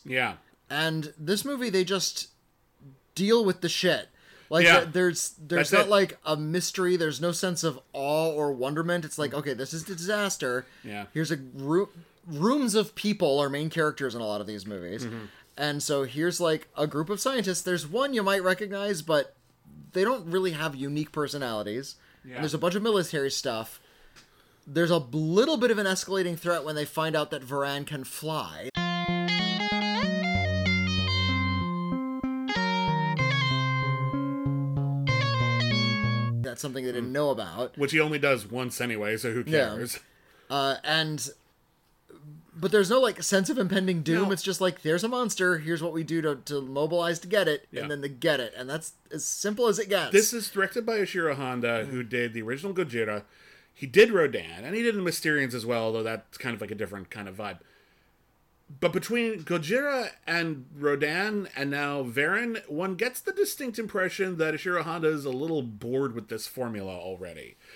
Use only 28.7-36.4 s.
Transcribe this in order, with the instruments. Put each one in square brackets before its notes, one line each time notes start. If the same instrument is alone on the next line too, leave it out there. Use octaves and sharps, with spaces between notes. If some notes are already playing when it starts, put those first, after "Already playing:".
[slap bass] F3 [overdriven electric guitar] F4
[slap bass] F3
[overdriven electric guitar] G#4
[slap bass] G#3 [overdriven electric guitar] F#4
[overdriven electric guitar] G#4
[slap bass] G#3
[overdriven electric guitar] G#4
[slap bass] F#3 [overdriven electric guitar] D#5
[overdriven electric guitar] F5
[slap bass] F#2
[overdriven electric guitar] D#5
[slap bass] F#3 [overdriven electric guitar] F5
[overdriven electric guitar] D#5
[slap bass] F#2
[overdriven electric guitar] C5
[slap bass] C4
F3
C4
C4
[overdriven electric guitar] G#4
[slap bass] F#3 [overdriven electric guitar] A#4
[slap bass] D#3
[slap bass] C3 [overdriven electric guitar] C5
[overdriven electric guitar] C#5
C5
[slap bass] C3
C#3
C#4
C#3
C#3
[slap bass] A#2 [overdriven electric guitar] C5
[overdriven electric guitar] C#5
C5
[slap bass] A#2
[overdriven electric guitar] D#5
[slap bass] G#3 [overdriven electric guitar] C#5
[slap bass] A#2